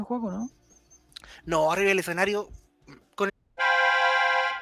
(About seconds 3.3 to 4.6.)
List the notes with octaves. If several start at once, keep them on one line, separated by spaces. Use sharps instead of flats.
C5 F5 G5 G#5 B5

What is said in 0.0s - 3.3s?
Juaco, ¿no? No, arriba del escenario, con